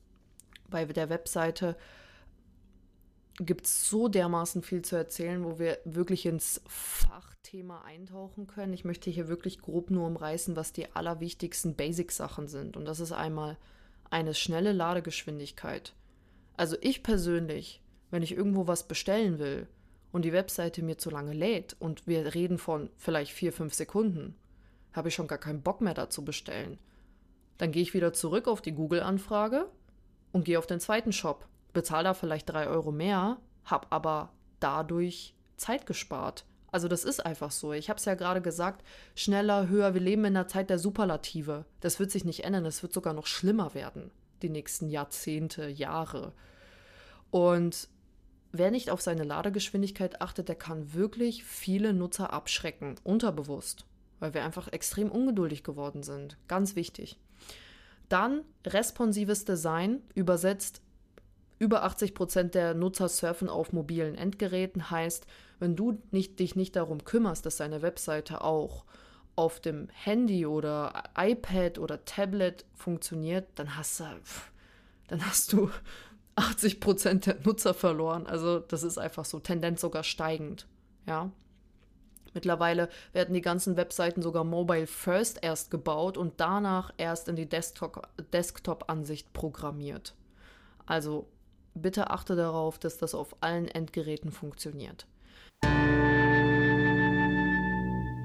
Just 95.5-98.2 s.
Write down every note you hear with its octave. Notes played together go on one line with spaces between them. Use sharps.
B1 D3 A5